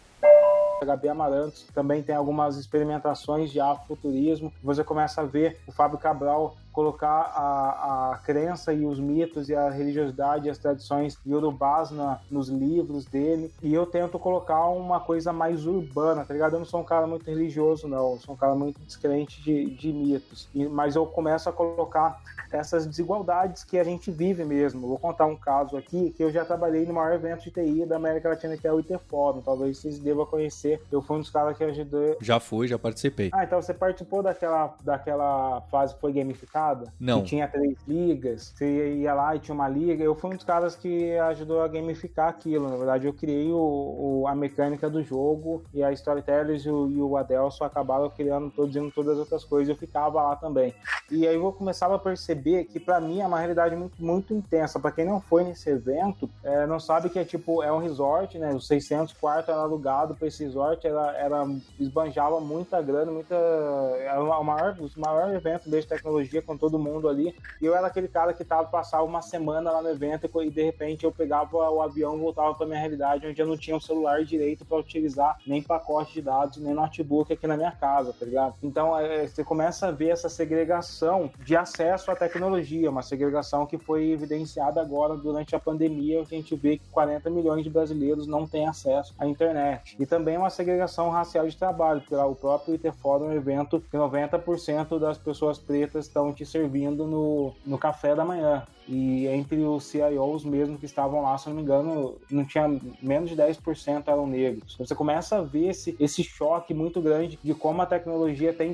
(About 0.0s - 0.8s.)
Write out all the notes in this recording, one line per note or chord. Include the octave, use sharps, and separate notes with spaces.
D5 F#5 A#5 D6
B5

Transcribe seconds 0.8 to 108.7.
a Gabi Amarantos também tem algumas experimentações de afrofuturismo, você começa a ver o Fábio Cabral colocar a, a crença e os mitos e a religiosidade e as tradições iorubás na, nos livros dele. E eu tento colocar uma coisa mais urbana, tá ligado? Eu não sou um cara muito religioso, não. Eu sou um cara muito descrente de, de mitos. E, mas eu começo a colocar essas desigualdades que a gente vive mesmo. Vou contar um caso aqui que eu já trabalhei no maior evento de TI da América Latina, que é o IT Fórum. Talvez vocês devam conhecer. Eu fui um dos caras que ajudou. Já fui, já participei. Ah, então você participou daquela, daquela fase que foi gamificada? Não. Que tinha três ligas, você ia lá e tinha uma liga. Eu fui um dos caras que ajudou a gamificar aquilo. Na verdade, eu criei o, o a mecânica do jogo e a Storytellers e o, e o Adelson acabaram criando, produzindo todas as outras coisas. Eu ficava lá também. E aí eu começava a perceber que para mim é uma realidade muito, muito intensa. Para quem não foi nesse evento, é, não sabe que é tipo, é um resort, né? Os 600 quartos era alugado para esse resort, era, era esbanjava muita grana, muita. Era o maior, o maior evento de tecnologia com todo mundo ali. E eu era aquele cara que tava passava uma semana lá no evento e de repente eu pegava o avião e voltava para minha realidade, onde eu não tinha um celular direito para utilizar nem pacote de dados, nem notebook aqui na minha casa, tá ligado? Então é, você começa a ver essa segregação de acesso à tecnologia, uma segregação que foi evidenciada agora durante a pandemia, que a gente vê que 40 milhões de brasileiros não têm acesso à internet. E também uma segregação racial de trabalho, porque o próprio IT Fórum é um evento que 90% das pessoas pretas estão te servindo no, no café da manhã. E entre os CIOs mesmo que estavam lá, se não me engano, não tinha menos de 10% eram negros. Você começa a ver esse, esse choque muito grande de como a tecnologia tem